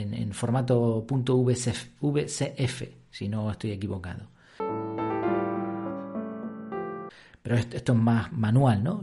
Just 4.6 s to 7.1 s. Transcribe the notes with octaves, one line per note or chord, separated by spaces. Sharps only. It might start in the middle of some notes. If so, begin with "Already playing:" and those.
Already playing: G3 C#4 A4
A2
A2 A4
G4
G3 F4
G4
G3
C#4
A3
A3
F3 G4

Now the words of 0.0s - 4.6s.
en, en formato .vcf, si no estoy equivocado.